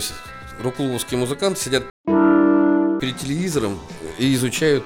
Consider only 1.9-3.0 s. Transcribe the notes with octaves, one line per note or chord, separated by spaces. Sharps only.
G3 D4 E4 A4 A#4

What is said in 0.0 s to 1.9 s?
есть рок-клубовские музыканты сидят